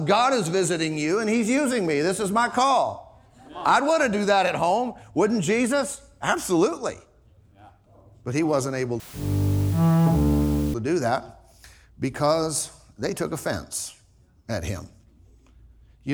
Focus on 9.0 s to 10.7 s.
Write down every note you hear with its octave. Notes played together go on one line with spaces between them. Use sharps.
G1
E3
D2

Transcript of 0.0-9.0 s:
God is visiting you and he's using me. This is my call. I'd want to do that at home. Wouldn't Jesus? Absolutely. But he wasn't able